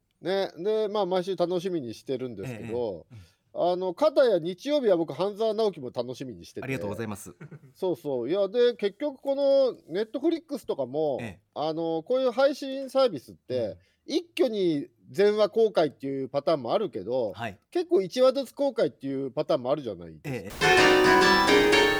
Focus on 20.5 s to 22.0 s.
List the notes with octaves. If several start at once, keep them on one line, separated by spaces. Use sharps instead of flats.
F4 F#4 A4 C5
A#2 C4 D#4 B4 D5 A#5
B3 C4 E4
G3 E4 E5 A5
A#2 D#4 G#4 D#5 G5
A4 A#4 C#5 G5